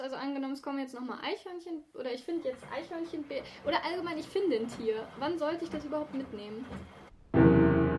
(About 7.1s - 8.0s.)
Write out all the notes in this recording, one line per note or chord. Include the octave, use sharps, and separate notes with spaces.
F#1 E2 C3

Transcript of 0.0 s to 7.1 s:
Also angenommen, es kommen jetzt nochmal Eichhörnchen oder ich finde jetzt Eichhörnchen oder allgemein, ich finde ein Tier. Wann sollte ich das überhaupt mitnehmen?